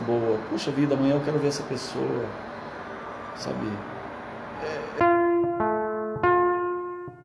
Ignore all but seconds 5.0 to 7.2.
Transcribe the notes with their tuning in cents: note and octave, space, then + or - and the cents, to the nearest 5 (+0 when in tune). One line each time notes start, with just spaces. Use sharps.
F4 -25
A3 -25
F4 +25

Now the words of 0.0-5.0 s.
boa. Puxa vida, amanhã eu quero ver essa pessoa, sabe? É,